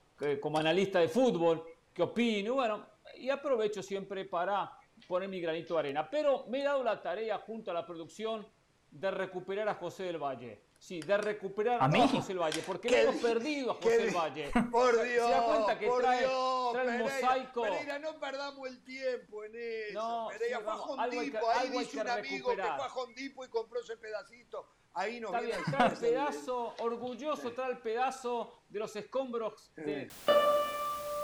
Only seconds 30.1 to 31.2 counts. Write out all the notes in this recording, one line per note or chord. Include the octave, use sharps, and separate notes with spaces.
D5